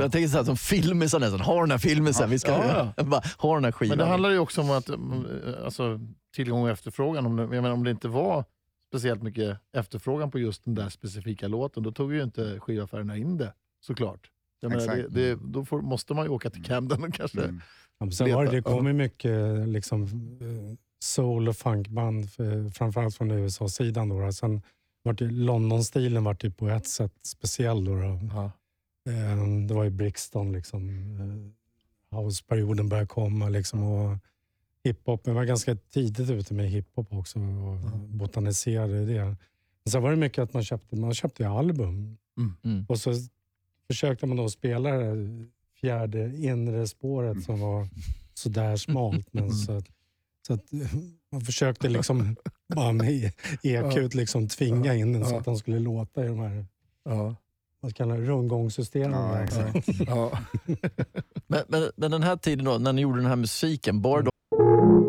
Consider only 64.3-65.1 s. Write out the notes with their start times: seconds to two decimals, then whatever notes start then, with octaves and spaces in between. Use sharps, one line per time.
64.52 A4
64.58 A#2 G#4
64.78 F3 G#3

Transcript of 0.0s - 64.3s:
Ja. Jag tänker så här, som filmisar nästan. Har den här filmisen. Vi ska Ja, bara, ha den här skivan. Men det handlar ju också om att mm, alltså, tillgång och efterfrågan. Om det, jag menar, om det inte var speciellt mycket efterfrågan på just den där specifika låten, då tog ju inte skivaffärerna in det såklart. Jag menar, det, det, då får, måste man ju åka till Camden och kanske... Mm. Ja, men sen var det, det kom ju mycket liksom, eh, soul och funkband, eh, framförallt från USA-sidan. Då, då. Sen London-stilen var det på ett sätt speciell. Då, då. Ja. Eh, Det var ju Brixton, liksom, eh, houseperioden började komma. Liksom, och hiphop, jag var ganska tidigt ute med hiphop också och botaniserade i det. Men sen var det mycket att man köpte, man köpte album Mm. och så försökte man då spela det här fjärde inre spåret som var sådär smalt. Men så att, så att man försökte liksom bara med EQ liksom tvinga in den så att den skulle låta i de här Ja. vad kallar det, rundgångssystemen. Ja, exakt. Ja. Men, men, men den här tiden då, när ni gjorde den här musiken, var det